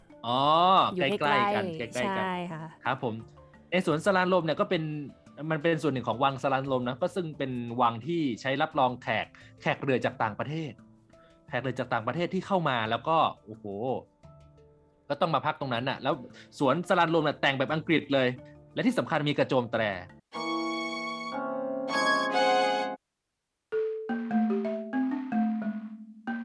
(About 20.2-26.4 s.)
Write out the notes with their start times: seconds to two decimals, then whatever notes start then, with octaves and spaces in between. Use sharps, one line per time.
20.34 E3 A#3 C#6
21.32 C3 C#4
21.89 F3 G#3 C#6 G#6
22.32 G#4 C5 F#5
23.72 A4
24.09 A#3
24.31 A3
24.50 G4
24.65 E5
24.93 C4
25.11 D4
25.32 A3
25.62 G#3
26.27 A#3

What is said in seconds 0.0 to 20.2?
อ๋อใกล้ๆ กันใกล้ๆกันใช่ค่ะครับผมในสวนสรานลมเนี่ยก็เป็นมันเป็นส่วนหนึ่งของวังสรานลมนะก็ซึ่งเป็นวังที่ใช้รับรองแขกแขกเรือจากต่างประเทศแขกเรือจากต่างประเทศที่เข้ามาแล้วก็โอ้โหก็ต้องมาพักตรงนั้นน่ะ แล้วสวนสรานลมเนี่ยแต่งแบบอังกฤษเลยและที่สำคัญมีกระโจมแตร